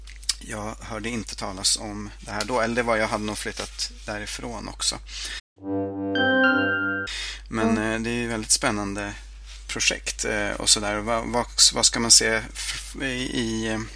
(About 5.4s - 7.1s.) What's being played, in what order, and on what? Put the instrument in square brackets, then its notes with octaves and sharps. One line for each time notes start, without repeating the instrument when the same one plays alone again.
[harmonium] G2
G2
[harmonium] C4 [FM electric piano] G6
[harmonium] G2 [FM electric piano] F6
[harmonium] G2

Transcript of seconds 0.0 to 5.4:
jag hörde inte talas om det här då. Eller det var, jag hade nog flyttat därifrån också.